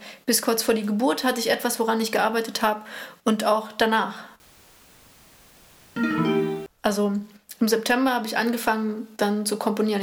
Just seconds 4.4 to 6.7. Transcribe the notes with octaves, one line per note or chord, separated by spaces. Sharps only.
A#3
D#4
A3
E3
G4